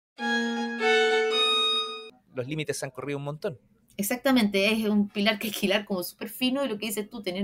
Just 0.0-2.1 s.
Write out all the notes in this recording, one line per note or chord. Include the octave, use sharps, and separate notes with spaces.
A#3 G#5
A4 F#5
D#6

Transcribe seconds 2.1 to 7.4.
los límites se han corrido un montón. Exactamente, es un pilar que es como súper fino y lo que dices tú, tener